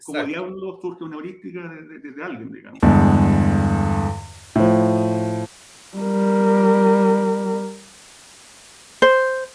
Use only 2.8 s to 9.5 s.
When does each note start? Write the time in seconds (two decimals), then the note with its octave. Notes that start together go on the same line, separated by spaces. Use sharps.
2.83 E2 G2 D3 G#3
4.56 A2 F3
5.97 G3 A#4
9.02 C5